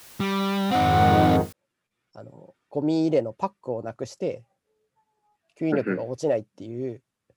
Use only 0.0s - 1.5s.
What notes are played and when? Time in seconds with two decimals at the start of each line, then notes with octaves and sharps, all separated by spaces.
0.20 G3
0.71 F2 G#2 D#3 C4 D#4 F#5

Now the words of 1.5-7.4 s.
あのゴミ入れのパックをなくして、吸引力が落ちないっていう、